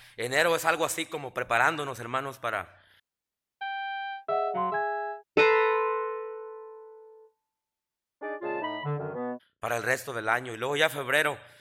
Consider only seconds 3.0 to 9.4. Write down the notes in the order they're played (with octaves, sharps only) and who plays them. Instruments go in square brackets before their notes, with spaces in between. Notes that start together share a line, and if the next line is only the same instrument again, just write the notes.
[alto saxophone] G5
[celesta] G#4 D#5 F#5 [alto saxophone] E5
[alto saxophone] F#3 [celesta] F5 C6
[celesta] G#4 G#5 G#6 [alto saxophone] E5
[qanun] A4 B4 A#5 C6
[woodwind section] D4 D#4 G#4 D5
A#2 C#3 G#3 F4 G#4 A5
A2 D#4 B5
D3
F#2 D3 D#3
B2 B3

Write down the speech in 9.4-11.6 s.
para el resto del año. Y luego ya febrero,